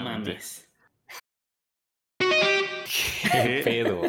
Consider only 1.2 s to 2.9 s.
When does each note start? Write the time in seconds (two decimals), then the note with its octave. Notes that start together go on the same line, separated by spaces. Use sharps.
2.21 F#4
2.31 D#5
2.41 G4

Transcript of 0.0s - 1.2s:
No mames.